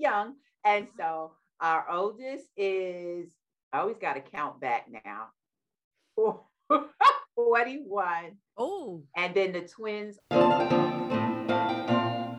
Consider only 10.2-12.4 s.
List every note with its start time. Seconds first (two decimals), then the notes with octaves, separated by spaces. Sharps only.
10.31 D#2 D3 F3 C4 F5
10.41 A5
10.51 F5
10.60 G5
10.70 D#2 D3 F3 C4
11.10 A2 A3 C4
11.48 A2 A3 C4 F5
11.69 G5
11.88 A#2 A3 C4 F5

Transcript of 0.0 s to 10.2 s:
young. And so our oldest is, I always got to count back now. 41. Oh. And then the twins